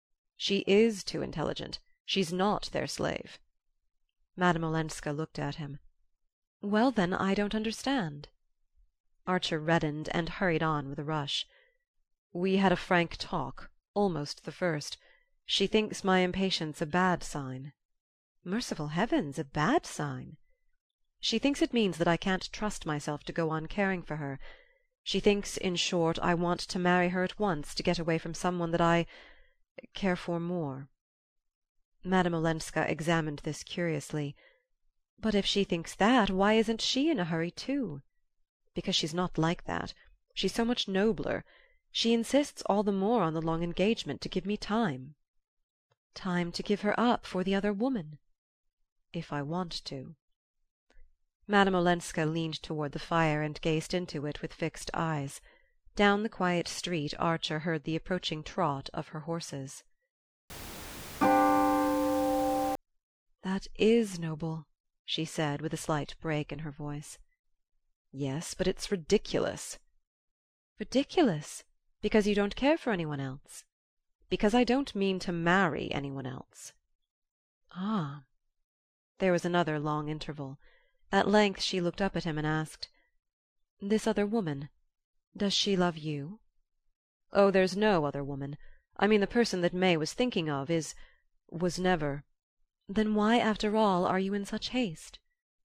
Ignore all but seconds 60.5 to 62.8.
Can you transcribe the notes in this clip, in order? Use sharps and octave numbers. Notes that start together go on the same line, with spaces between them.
D4 G4 C5